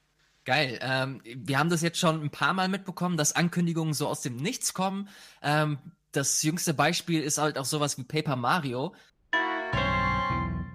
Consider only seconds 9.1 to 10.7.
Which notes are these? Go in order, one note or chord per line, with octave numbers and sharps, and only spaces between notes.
A#3 E4 F#4 A6
B1 G2 D3 C#4 C5 C#5 G5 C6
B1 E2 E3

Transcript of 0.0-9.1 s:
Geil. Ähm, wir haben das jetzt schon ein paar Mal mitbekommen, dass Ankündigungen so aus dem Nichts kommen. Ähm, das jüngste Beispiel ist halt auch sowas wie Paper Mario.